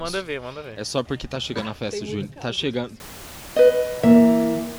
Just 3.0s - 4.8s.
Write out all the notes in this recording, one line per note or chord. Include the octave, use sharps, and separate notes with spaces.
B4 D#5
E3 A#3 E5